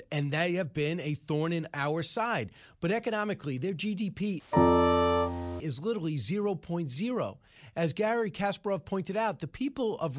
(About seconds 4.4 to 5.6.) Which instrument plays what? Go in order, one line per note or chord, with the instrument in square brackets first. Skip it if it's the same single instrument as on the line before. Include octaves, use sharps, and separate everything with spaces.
[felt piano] F2 A#5 [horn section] A4 D5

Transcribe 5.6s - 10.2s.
is literally 0.0. As Garry Kasparov pointed out, the people of